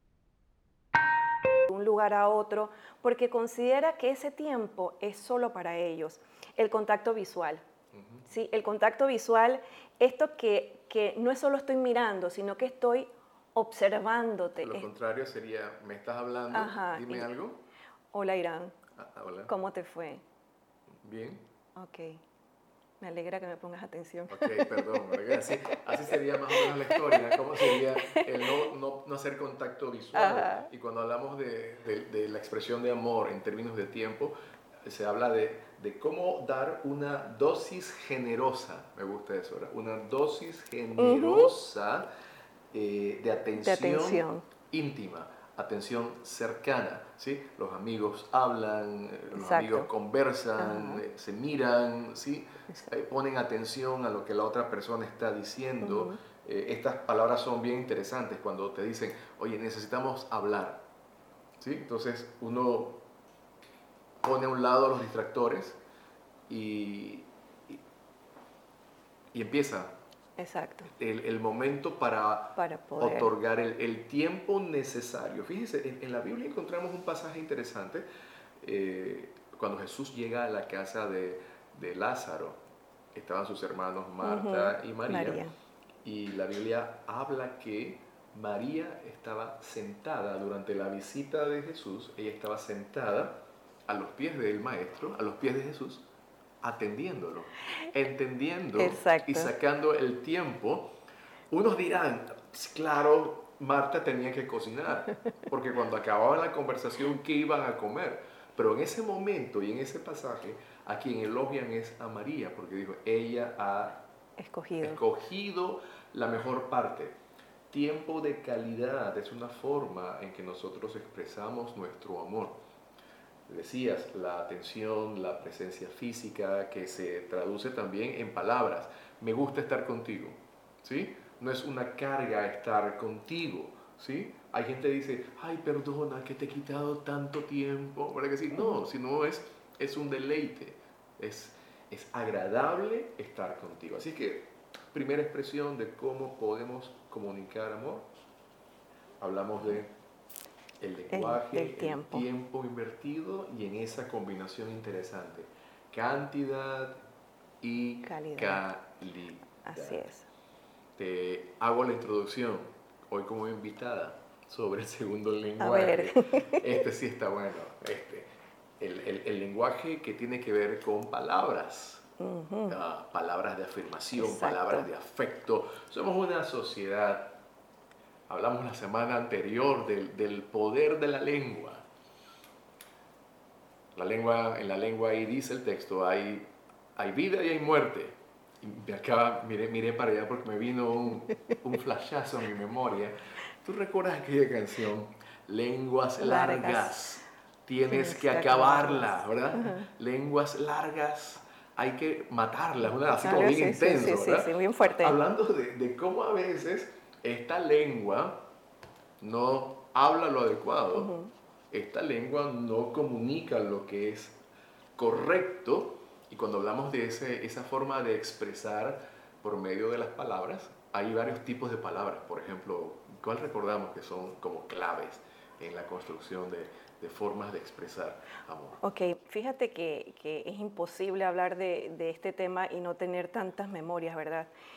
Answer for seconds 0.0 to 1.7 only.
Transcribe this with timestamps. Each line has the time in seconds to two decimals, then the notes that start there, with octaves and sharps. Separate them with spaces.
0.95 A#5 G6
1.45 C5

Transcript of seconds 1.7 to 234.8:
un lugar a otro, porque considera que ese tiempo es solo para ellos. El contacto visual. ¿sí? El contacto visual, esto que, que no es solo estoy mirando, sino que estoy observándote. Lo contrario sería, ¿me estás hablando? Dime algo. Hola Irán. Ah, ah, hola. ¿Cómo te fue? Bien. Ok. Me alegra que me pongas atención. Ok, perdón. Así, así sería más o menos la historia. ¿Cómo sería el no, no, no hacer contacto visual? Y cuando hablamos de, de, la expresión de amor en términos de tiempo, se habla de, de, cómo dar una dosis generosa, me gusta eso, ¿verdad? una dosis generosa eh, de, atención de atención íntima atención cercana, ¿sí? Los amigos hablan, eh, los amigos conversan, eh, se miran, ¿sí? Eh, ponen atención a lo que la otra persona está diciendo. estas palabras son bien interesantes cuando te dicen, oye, necesitamos hablar, ¿sí? Entonces uno pone a un lado los distractores y, y, y empieza Exacto. El, momento para, otorgar el, tiempo necesario. Fíjense, en, la Biblia encontramos un pasaje interesante eh, cuando Jesús llega a la casa de, Lázaro. Estaban sus hermanos Marta y María, Y la Biblia habla que María estaba sentada durante la visita de Jesús. Ella estaba sentada a los pies del Maestro, a los pies de Jesús atendiéndolo, entendiendo y sacando el tiempo. Unos dirán, claro, Marta tenía que cocinar, porque cuando acababa la conversación, ¿qué iban a comer? Pero en ese momento y en ese pasaje, a quien elogian es a María, porque dijo, ella ha escogido, escogido la mejor parte. Tiempo de calidad es una forma en que nosotros expresamos nuestro amor. Decías, la atención, la presencia física, que se traduce también en palabras. Me gusta estar contigo, ¿sí? No es una carga estar contigo, ¿sí? Hay gente que dice, ay, perdona que te he quitado tanto tiempo, ¿verdad que sí? No, sino es, es un deleite, es, es agradable estar contigo. Así que, primera expresión de cómo podemos comunicar amor, hablamos de el lenguaje, el, tiempo. invertido y en esa combinación interesante, cantidad y calidad. Así es. Te hago la introducción hoy como invitada sobre el segundo lenguaje. Este sí está bueno. Este, el, lenguaje que tiene que ver con palabras. Ah, palabras de afirmación, palabras de afecto. Somos una sociedad Hablamos la semana anterior del, poder de la lengua. La lengua, en la lengua ahí dice el texto, hay, hay vida y hay muerte. Y me acaba, miré, miré para allá porque me vino un, un flashazo en mi memoria. ¿Tú recuerdas aquella canción? Lenguas largas, tienes, que, acabarla, ¿verdad? Lenguas largas, hay que matarlas, ¿verdad? así como bien intenso, sí, sí, bien fuerte. Hablando de, de cómo a veces esta lengua no habla lo adecuado, esta lengua no comunica lo que es correcto, y cuando hablamos de ese, esa forma de expresar por medio de las palabras, hay varios tipos de palabras, por ejemplo, ¿cuál recordamos que son como claves en la construcción de, formas de expresar amor? Ok, fíjate que, es imposible hablar de, de, este tema y no tener tantas memorias, ¿verdad?